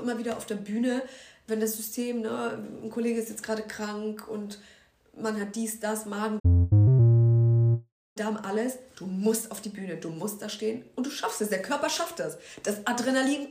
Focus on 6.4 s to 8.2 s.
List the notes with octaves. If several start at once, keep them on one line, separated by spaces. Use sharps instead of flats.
F2
G#2
C3
A#2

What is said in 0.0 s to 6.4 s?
immer wieder auf der Bühne, wenn das System, ne, ein Kollege ist jetzt gerade krank und man hat dies, das, Magen,